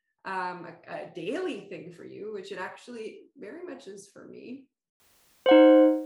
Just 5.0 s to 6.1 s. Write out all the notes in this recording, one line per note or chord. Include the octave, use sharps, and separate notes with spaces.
D#4 C5 F#5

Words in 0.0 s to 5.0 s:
um, a, a, daily thing for you, which it actually very much is for me.